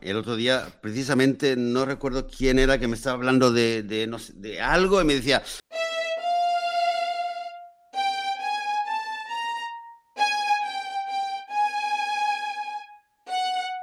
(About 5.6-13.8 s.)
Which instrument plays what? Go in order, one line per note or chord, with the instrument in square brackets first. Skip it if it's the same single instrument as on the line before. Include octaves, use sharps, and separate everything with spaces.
[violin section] E5
F5
G5
G#5
A5
A#5
G#5
G5
G5
G#5
F#5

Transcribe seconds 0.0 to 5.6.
El otro día, precisamente, no recuerdo quién era que me estaba hablando de, de, no sé, de, algo y me decía,